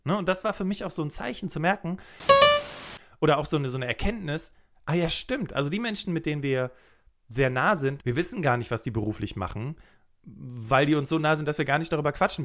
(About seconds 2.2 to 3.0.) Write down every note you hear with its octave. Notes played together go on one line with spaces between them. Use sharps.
C#5
D5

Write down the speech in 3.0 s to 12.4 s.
oder auch so eine, so eine Erkenntnis, ah ja, stimmt. Also die Menschen, mit denen wir sehr nah sind, wir wissen gar nicht, was die beruflich machen, weil die uns so nah sind, dass wir gar nicht darüber quatschen.